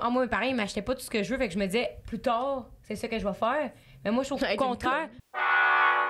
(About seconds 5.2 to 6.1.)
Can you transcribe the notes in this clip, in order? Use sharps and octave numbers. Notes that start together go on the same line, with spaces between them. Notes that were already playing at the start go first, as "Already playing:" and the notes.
D2 G2 B3 C#4 D4 F#4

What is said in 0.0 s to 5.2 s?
Ah, moi, pareil, ils m'achetaient pas tout ce que je veux. Fait que je me disais, plus tard, c'est ça que je vais faire. Mais moi, je trouve au contraire.